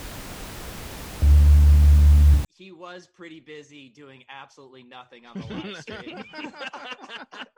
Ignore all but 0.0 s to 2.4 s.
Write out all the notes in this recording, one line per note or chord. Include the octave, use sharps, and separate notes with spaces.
D2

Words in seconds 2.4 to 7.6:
he was pretty busy doing absolutely nothing on the live stream.